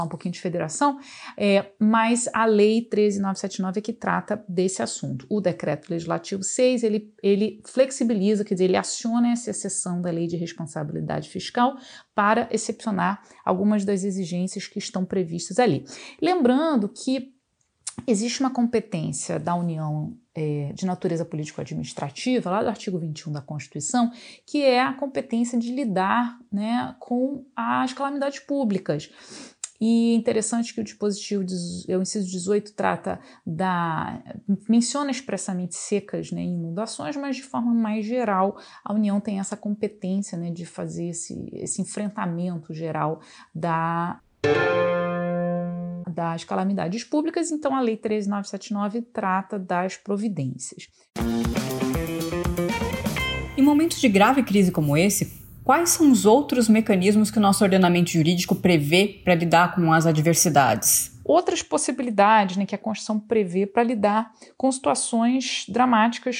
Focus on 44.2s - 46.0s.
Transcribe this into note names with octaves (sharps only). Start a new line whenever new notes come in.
D3
F3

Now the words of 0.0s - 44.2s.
um pouquinho de federação, é, mas a Lei 13979 é que trata desse assunto. O Decreto Legislativo 6 ele, ele flexibiliza, quer dizer, ele aciona essa exceção da Lei de Responsabilidade Fiscal para excepcionar algumas das exigências que estão previstas ali. Lembrando que existe uma competência da União é, de natureza político-administrativa, lá do artigo 21 da Constituição, que é a competência de lidar né, com as calamidades públicas. E é interessante que o dispositivo, o inciso 18, trata da. menciona expressamente secas né, inundações, mas de forma mais geral, a União tem essa competência né, de fazer esse, esse enfrentamento geral da,